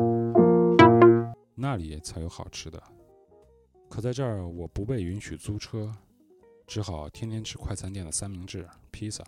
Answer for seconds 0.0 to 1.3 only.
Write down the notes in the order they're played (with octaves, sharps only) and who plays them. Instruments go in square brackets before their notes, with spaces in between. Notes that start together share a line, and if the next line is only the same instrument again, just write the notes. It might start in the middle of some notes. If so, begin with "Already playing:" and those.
Already playing: [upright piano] A#2
F3 A#3 F4
[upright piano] A#2 [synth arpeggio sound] E4
[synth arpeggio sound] F4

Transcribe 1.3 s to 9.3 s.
那里才有好吃的。可在这儿，我不被允许租车。只好天天吃快餐店的三明治、披萨。